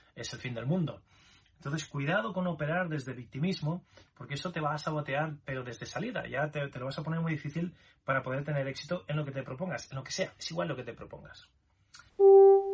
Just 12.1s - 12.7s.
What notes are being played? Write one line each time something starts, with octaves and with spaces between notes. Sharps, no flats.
G4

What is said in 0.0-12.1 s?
es el fin del mundo. Entonces, cuidado con operar desde victimismo, porque eso te va a sabotear, pero desde salida. Ya te, lo vas a poner muy difícil para poder tener éxito en lo que te propongas, en lo que sea. Es igual lo que te propongas.